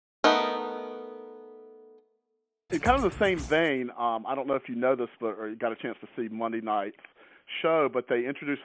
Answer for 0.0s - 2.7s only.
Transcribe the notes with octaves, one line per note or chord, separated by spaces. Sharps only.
A3 B3 D#4 A#4